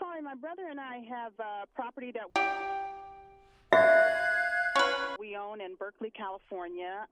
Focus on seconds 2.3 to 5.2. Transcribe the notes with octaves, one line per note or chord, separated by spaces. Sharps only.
G4
E5 F5 F#6 G#6
C#4 B4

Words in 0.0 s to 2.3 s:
calling. My brother and I have a property that